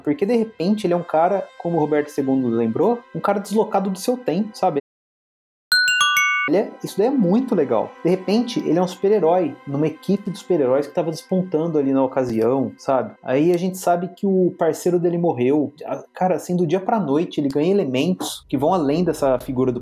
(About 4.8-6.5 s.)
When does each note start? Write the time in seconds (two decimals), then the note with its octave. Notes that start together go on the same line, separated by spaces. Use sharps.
5.72 F#6
5.88 F7
6.01 D6
6.17 C#7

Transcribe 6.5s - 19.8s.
Ele é, isso daí é muito legal. De repente ele é um super-herói numa equipe de super-heróis que estava despontando ali na ocasião, sabe? Aí a gente sabe que o parceiro dele morreu. Cara, assim, do dia pra noite ele ganha elementos que vão além dessa figura do